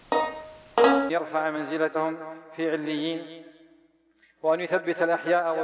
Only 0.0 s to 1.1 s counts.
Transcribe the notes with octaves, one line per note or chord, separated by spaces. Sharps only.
D#4
A#3
C#4